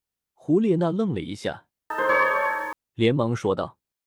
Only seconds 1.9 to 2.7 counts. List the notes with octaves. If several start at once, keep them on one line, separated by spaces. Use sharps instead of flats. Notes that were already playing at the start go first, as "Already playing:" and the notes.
Already playing: D#4 A4
C5
C#5